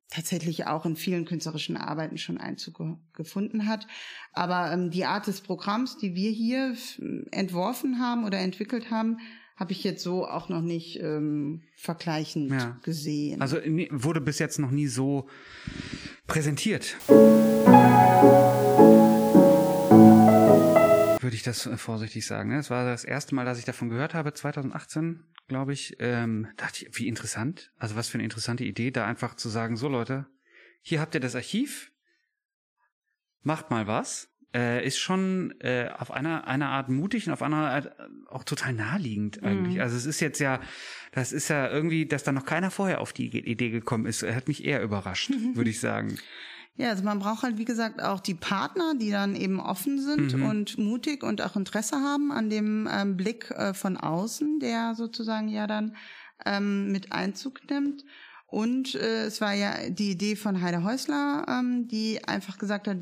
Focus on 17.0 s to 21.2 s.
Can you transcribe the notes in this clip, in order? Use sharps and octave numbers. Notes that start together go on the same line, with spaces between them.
D#3 A3 C#4
B2 F#3 B3
G#5
F#5
F#5
B2 G#3 C#4
E3 A3 C#4 G#5
D#3 F#3 C#4
A2 E3 A3 C#4 F#5
F#5
E5
E3 G#3 B3 D#5
E5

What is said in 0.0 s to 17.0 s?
tatsächlich auch in vielen künstlerischen Arbeiten schon Einzug ge- gefunden hat. Aber ähm, die Art des Programms, die wir hier entworfen haben oder entwickelt haben, habe ich jetzt so auch noch nicht ähm, vergleichend Ja. gesehen. Also wurde bis jetzt noch nie so präsentiert,